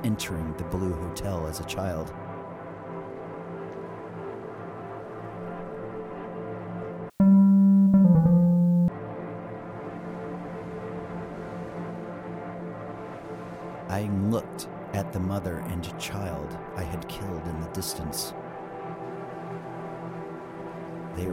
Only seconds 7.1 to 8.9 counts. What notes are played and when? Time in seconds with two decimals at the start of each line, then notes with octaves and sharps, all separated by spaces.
7.20 G3
7.94 G3
8.04 F3
8.15 E3
8.25 F3